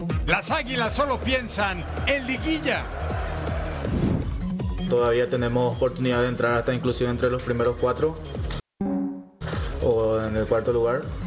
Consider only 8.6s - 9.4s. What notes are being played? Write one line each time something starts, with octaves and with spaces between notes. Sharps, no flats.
F#3 G3 C#4